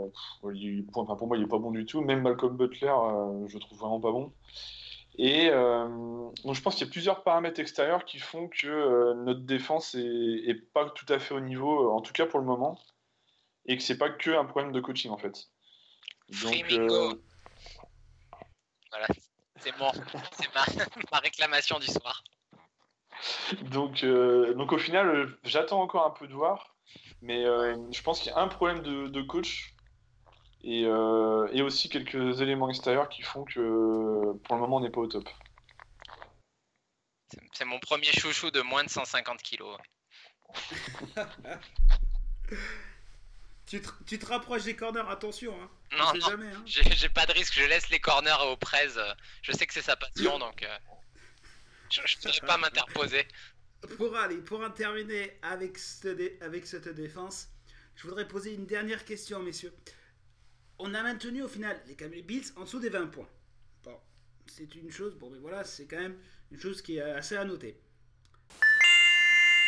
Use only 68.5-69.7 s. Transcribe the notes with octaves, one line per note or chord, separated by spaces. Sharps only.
A6
C7 F7